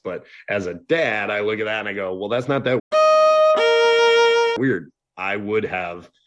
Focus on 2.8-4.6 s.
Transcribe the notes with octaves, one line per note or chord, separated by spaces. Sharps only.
D#5
A#4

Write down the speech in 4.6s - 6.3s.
weird. I would have